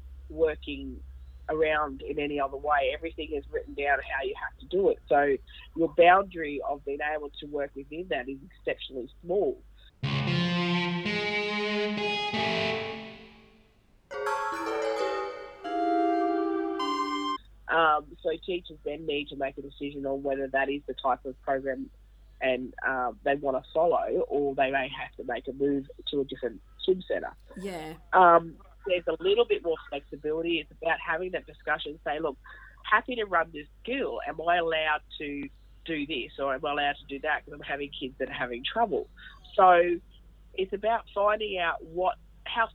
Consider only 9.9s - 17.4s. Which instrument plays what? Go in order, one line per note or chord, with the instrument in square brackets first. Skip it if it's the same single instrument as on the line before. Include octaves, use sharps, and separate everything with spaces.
[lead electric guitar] C#2
F3
G#3
G#4
A3 G4
[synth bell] G#4 C5 C#5
A5 A#5 C#6 E6 F6 G#6
E4 F#6 A6 D7
A4 B4 D5
C#5 G#5
G4 B4 G#5 D#6
[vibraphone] D#4 E4 G#4 [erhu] G4 [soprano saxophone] F5
[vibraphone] D4 [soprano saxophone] C6